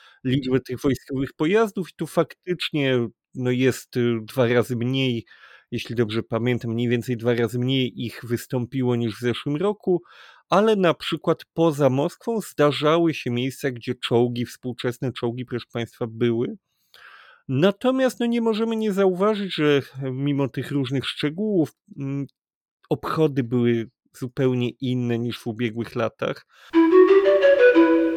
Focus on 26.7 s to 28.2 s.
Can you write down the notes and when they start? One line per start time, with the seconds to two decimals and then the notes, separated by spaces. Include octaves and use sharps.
26.74 E4
26.91 F#4
27.07 G4
27.24 D5
27.41 C#5
27.58 B4
27.75 E4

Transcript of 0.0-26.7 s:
liczbę tych wojskowych pojazdów i tu faktycznie no jest y, dwa razy mniej, jeśli dobrze pamiętam, mniej więcej dwa razy mniej ich wystąpiło niż w zeszłym roku, ale na przykład poza Moskwą zdarzały się miejsca, gdzie czołgi, współczesne czołgi, proszę Państwa, były. Natomiast no, nie możemy nie zauważyć, że mimo tych różnych szczegółów, mm, obchody były zupełnie inne niż w ubiegłych latach